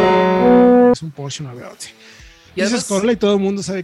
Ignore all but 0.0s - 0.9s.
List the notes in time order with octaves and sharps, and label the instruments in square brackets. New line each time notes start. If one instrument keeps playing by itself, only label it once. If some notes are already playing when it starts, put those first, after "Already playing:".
Already playing: [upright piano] F#3 G#3
[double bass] B3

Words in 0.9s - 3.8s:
es un Porsche 911. Y dices Corolla y todo el mundo sabe